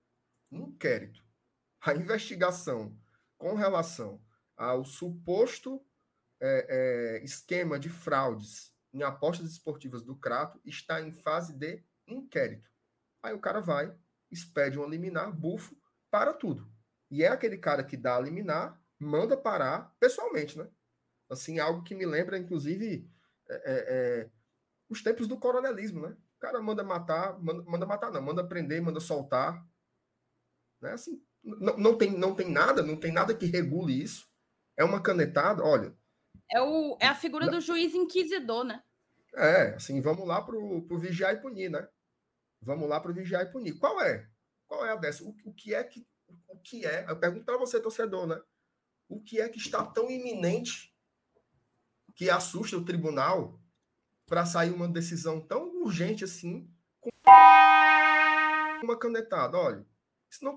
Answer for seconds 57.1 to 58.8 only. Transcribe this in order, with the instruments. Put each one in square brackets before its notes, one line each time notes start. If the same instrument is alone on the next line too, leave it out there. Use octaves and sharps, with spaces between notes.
[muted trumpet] D#4 [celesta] G5 B5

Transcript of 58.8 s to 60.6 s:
uma canetada? Olha, Isso não